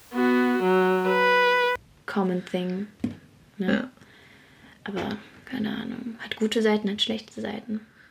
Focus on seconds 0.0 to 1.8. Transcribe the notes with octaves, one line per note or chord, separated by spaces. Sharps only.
B3 F#4
F#3
B4